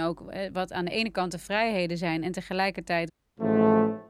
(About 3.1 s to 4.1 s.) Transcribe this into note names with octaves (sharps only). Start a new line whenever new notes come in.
A1 G#2 F3 A3